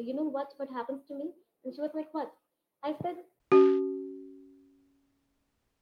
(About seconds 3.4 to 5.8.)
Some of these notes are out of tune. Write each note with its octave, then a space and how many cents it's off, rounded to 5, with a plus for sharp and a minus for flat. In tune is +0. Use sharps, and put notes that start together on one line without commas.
C#4 +0 F#4 +40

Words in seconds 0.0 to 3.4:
You know what what happens to me? And she was like, What? I said,